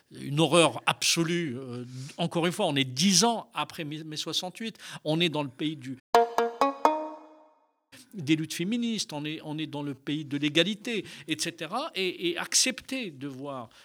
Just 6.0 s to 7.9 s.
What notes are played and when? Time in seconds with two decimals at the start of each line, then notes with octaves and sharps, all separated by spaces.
6.15 A#3
6.38 A#3
6.61 C#4
6.85 D#4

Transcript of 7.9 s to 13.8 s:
des luttes féministes, on est, on est dans le pays de l'égalité, etc. Et, accepter de voir,